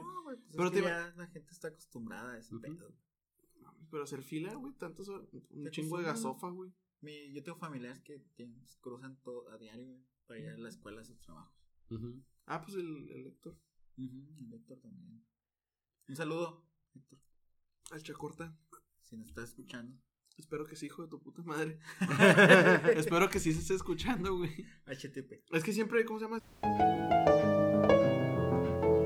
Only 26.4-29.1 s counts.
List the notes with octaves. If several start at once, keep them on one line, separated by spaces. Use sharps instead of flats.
G#2 G#5
E3 F#5
E3
E3 F5
D#3 D5
G#2
D#3
G#2
D5
E3 C#5
C3
C3
F2
F2
F2
E3 A4